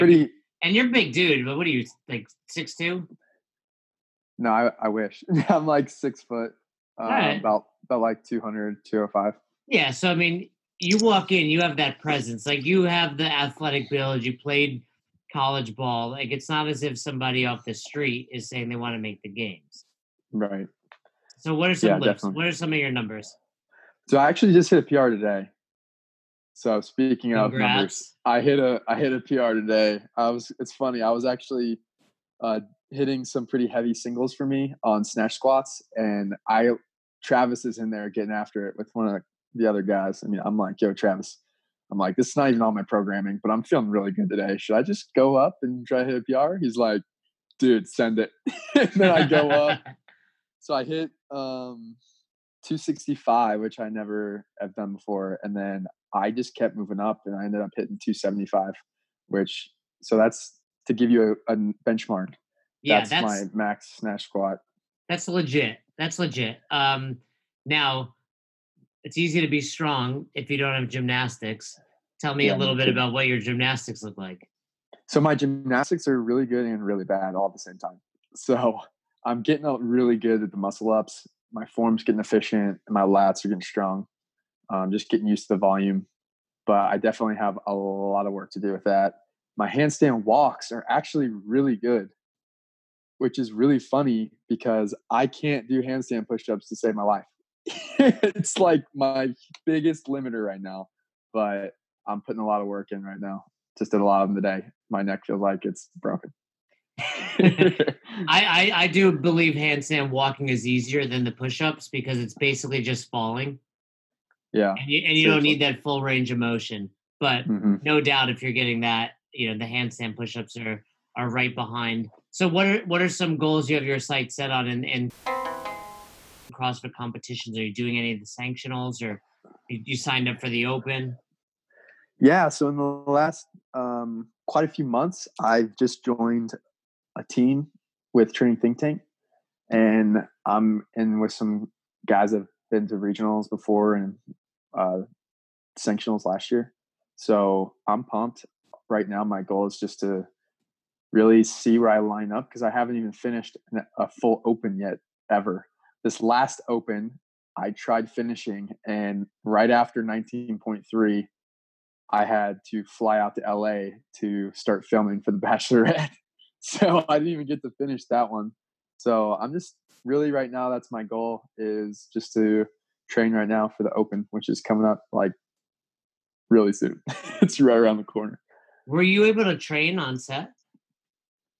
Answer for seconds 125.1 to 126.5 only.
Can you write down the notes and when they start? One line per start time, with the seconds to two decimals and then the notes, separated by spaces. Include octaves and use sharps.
125.26 B3 C4
125.45 E3
125.65 G#3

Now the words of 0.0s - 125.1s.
pretty. And you're a big dude, but what are you like six two? No, I, I wish. I'm like six foot, uh, Alright. about about like 200, 205. Yeah, so I mean, you walk in, you have that presence. Like you have the athletic build. You played college ball. Like it's not as if somebody off the street is saying they want to make the games. Right. So what are some Yeah. What are some of your numbers? So I actually just hit a PR today. So speaking of numbers, I hit a I hit a PR today. I was it's funny. I was actually uh, hitting some pretty heavy singles for me on snatch squats, and I Travis is in there getting after it with one of the other guys. I mean, I'm like, yo, Travis. I'm like, this is not even on my programming, but I'm feeling really good today. Should I just go up and try to hit a PR? He's like, dude, send it. and then I go up. So I hit um 265, which I never have done before, and then I just kept moving up, and I ended up hitting 275, which so that's to give you a, a benchmark. yeah, that's, that's my max snatch squat. that's legit. That's legit. Um, now it's easy to be strong if you don't have gymnastics. Tell me Yeah, a little bit about what your gymnastics look like. So my gymnastics are really good and really bad all at the same time. So I'm getting really good at the muscle ups. My form's getting efficient, and my lats are getting strong. Um, just getting used to the volume, but I definitely have a lot of work to do with that. My handstand walks are actually really good, which is really funny because I can't do handstand push-ups to save my life. it's like my biggest limiter right now, but I'm putting a lot of work in right now. Just did a lot of them today. My neck feels like it's broken. I, I, I do believe handstand walking is easier than the push-ups because it's basically just falling. Yeah, and you, and you don't need that full range of motion. But mm-hmm. no doubt, if you're getting that, you know, the handstand push-ups are are right behind. So, what are what are some goals you have your sight set on in, in